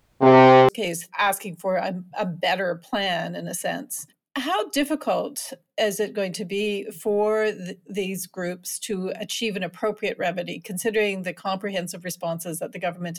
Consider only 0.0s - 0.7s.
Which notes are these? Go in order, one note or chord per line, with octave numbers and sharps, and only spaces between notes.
C3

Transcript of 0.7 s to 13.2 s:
case, asking for a, a better plan in a sense, how difficult is it going to be for th- these groups to achieve an appropriate remedy, considering the comprehensive responses that the government